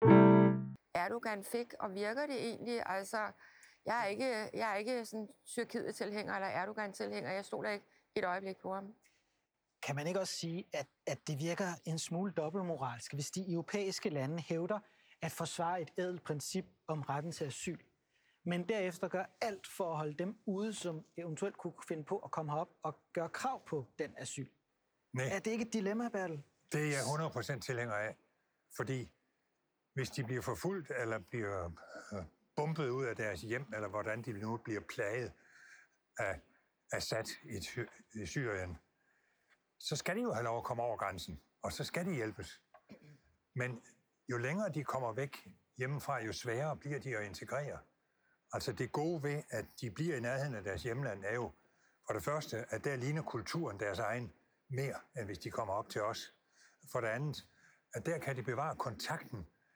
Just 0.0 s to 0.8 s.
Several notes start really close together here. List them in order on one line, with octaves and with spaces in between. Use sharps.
A3 C3 E4 G3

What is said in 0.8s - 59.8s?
Erdogan fik, og virker det egentlig? Altså, jeg er ikke, jeg er ikke sådan Tyrkiet-tilhænger eller Erdogan-tilhænger. Jeg stoler ikke et øjeblik på ham. Kan man ikke også sige, at, at det virker en smule dobbeltmoralsk, hvis de europæiske lande hævder at forsvare et ædelt princip om retten til asyl, men derefter gør alt for at holde dem ude, som eventuelt kunne finde på at komme herop og gøre krav på den asyl? Nej. Er det ikke et dilemma, Bertel? Det er jeg 100% tilhænger af, fordi hvis de bliver forfulgt eller bliver øh, bumpet ud af deres hjem, eller hvordan de nu bliver plaget af Assad i, Sy- i Syrien, så skal de jo have lov at komme over grænsen, og så skal de hjælpes. Men jo længere de kommer væk hjemmefra, jo sværere bliver de at integrere. Altså det gode ved, at de bliver i nærheden af deres hjemland, er jo for det første, at der ligner kulturen deres egen mere, end hvis de kommer op til os. For det andet, at der kan de bevare kontakten